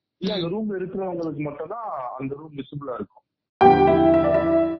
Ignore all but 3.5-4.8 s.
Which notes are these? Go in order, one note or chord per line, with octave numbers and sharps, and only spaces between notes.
E2 D3 F3 G4 G5
E4 E5
E5
D5
E4 E5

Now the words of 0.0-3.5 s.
இல்ல அந்த ரூம்ல இருக்கிறவங்களுக்கு மட்டும் தான் அந்த ரூம் விசிபிளா இருக்கும்.